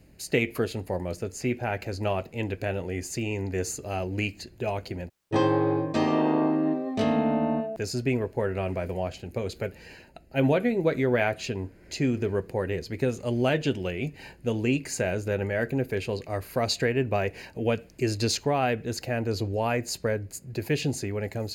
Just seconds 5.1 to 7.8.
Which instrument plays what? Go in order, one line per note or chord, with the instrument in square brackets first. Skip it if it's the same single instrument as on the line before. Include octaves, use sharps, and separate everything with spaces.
[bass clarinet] A2 [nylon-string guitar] D#3 C#4 C5 [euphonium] G#4
[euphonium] D2 [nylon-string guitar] D#3 A#3 D#4 [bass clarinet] C4 [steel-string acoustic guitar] G4 C5 D#5
[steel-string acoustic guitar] D2 D#3 A#3 [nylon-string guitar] A3 [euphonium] D4